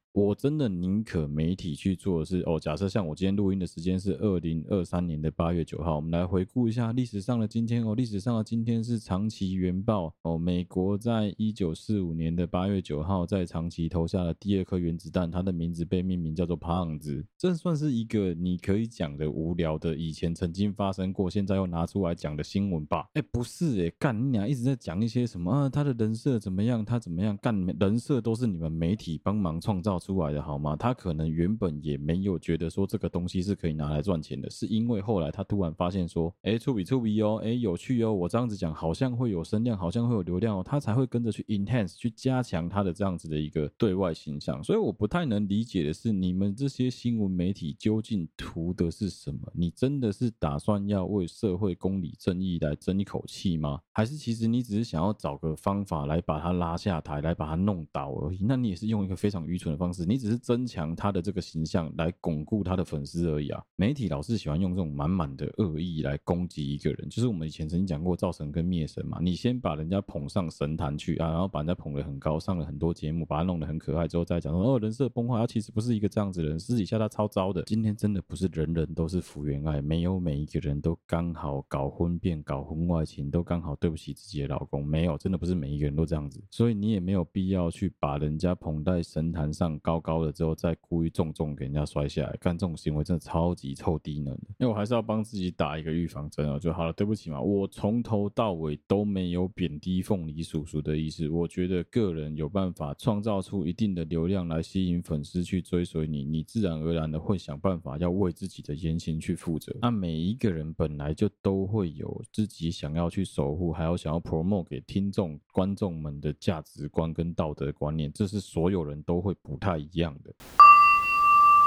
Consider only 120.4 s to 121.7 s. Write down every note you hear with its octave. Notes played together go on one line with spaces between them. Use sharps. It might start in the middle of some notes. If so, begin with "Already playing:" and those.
D6